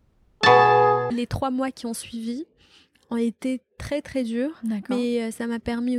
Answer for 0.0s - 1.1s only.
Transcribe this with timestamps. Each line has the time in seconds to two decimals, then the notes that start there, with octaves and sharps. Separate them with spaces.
0.43 B2 G#4 A5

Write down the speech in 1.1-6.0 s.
les trois mois qui ont suivi, ont été très très durs. Mais euh, ça m'a permis